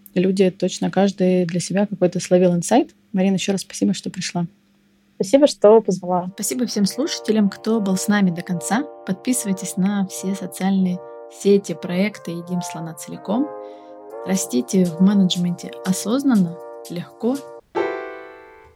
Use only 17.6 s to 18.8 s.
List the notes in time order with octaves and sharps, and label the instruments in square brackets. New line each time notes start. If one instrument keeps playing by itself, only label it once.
[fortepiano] E4 F#4 G4 A4 B4 C5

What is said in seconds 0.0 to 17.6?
люди точно каждый для себя какой-то словил инсайт. Марина, еще раз спасибо, что пришла. Спасибо, что позвала. Спасибо всем слушателям, кто был с нами до конца. Подписывайтесь на все социальные сети проекта «Едим слона целиком». Растите в менеджменте осознанно, легко